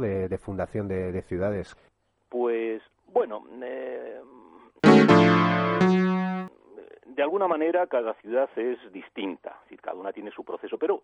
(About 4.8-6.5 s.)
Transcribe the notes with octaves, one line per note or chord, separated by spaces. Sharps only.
D#3 G#3 A3 C#4 F#4
A2 F3 D4 F4 A4
F#3